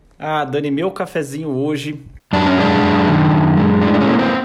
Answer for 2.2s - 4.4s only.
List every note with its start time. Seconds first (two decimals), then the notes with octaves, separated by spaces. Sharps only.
2.33 F#2 D4
2.46 C#4
2.58 G#3 D4
2.83 F#2
3.08 D#3
3.32 F#2
3.57 G#3
3.82 A2 D4
3.94 D4
4.01 C#4
4.07 A#3
4.19 C4